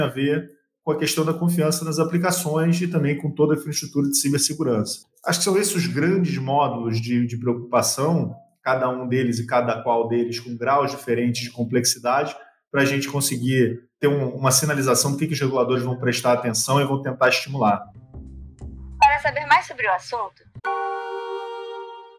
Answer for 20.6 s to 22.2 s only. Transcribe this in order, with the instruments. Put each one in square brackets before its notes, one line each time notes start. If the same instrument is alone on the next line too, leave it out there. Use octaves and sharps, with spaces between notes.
[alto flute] G4 [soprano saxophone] A#4 [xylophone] G5 C#6 F#6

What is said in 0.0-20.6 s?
ver com a questão da confiança nas aplicações e também com toda a infraestrutura de cibersegurança. Acho que são esses os grandes módulos de, de preocupação cada um deles e cada qual deles com graus diferentes de complexidade, para a gente conseguir ter um, uma sinalização do que, que os reguladores vão prestar atenção e vão tentar estimular. Para saber mais sobre o assunto,